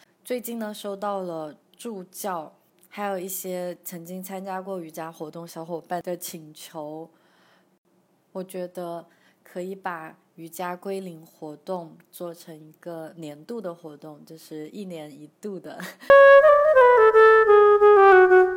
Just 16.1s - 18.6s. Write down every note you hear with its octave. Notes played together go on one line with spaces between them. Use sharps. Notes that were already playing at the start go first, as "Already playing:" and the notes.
Already playing: C#5
D#5
D5
D#5
C5
B4
A4
A4
G#4
G#4
G4
F#4
F#4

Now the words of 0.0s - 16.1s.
最近呢，收到了助教，还有一些曾经参加过瑜伽活动小伙伴的请求，我觉得可以把。瑜伽归零活动做成一个年度的活动，就是一年一度的